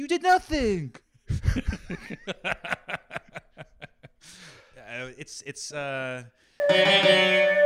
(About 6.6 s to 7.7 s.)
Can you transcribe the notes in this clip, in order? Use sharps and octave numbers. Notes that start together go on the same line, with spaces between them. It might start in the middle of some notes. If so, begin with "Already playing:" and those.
Already playing: D5
F#3
G3
F#3 D5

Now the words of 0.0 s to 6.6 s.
You did nothing. Uh, it's it's uh,